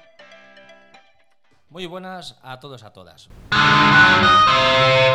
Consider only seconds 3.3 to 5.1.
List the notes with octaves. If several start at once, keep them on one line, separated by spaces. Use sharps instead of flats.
D3 G#3
G2 F#3
D#5
C5 E5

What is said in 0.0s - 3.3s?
Muy buenas a todos a todas.